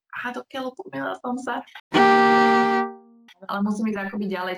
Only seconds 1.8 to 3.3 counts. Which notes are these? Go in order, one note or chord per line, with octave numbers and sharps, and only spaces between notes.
A#3 G4